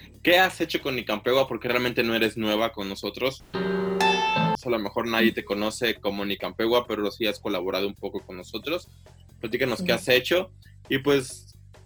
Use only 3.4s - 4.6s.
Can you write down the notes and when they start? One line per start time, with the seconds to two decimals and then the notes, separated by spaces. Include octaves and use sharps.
3.55 F#3 G4 A#4
4.01 A4
4.36 E3 A3 C5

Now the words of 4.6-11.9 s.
O sea, a lo mejor nadie te conoce como Nicampegua, pero sí has colaborado un poco con nosotros. Platícanos Sí. qué has hecho y pues,